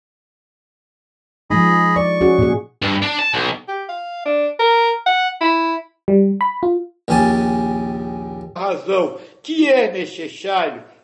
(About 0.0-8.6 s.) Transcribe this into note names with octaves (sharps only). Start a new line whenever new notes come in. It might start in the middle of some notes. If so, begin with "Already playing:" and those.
F3 G#3 D#4 G#4 D#5 B5
D5 C#6
C#4 F#4 G#4
A#2 G#4
G2
D4
A5
B1
G4
F5
D4
A#4
F#5
E4
G3
B5
F4
A#1 D#2 C#4 G4 G#5 A5